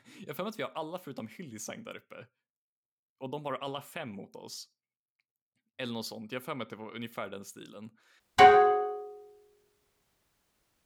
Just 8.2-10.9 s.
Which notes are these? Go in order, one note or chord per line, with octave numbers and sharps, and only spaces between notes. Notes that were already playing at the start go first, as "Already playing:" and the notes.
F#4 G#4 C5 C#5 F#5 G5